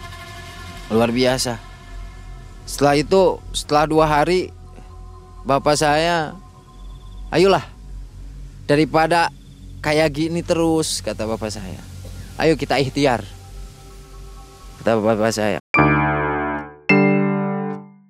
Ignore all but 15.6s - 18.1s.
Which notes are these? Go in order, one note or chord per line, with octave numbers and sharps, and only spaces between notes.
D2 D#4 D6 D7
D3 G3 C7 E7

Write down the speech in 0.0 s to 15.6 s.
luar biasa. Setelah itu setelah dua hari bapak saya ayolah daripada kayak gini terus kata bapak saya. Ayo kita ikhtiar kata bapak saya.